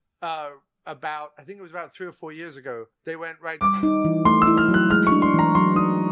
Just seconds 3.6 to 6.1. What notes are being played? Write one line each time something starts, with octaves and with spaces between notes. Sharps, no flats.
G3 D6
D#4
E3
A3 C6
E6
E4
F6
F#3
F#6
G#3 F6
C#6
D4
C6
E3 A#5
F#3 C6
D#4 D#6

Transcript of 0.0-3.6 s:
uh, about I think it was about three or four years ago, they went right.